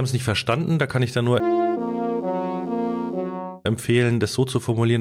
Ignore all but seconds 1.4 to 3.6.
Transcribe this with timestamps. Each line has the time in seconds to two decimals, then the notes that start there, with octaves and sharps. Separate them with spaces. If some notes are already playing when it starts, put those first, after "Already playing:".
Already playing: A2 F4
1.77 F2 A#3
2.22 F#3
2.67 A#3
3.13 F#3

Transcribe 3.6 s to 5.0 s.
empfehlen, das so zu formulieren,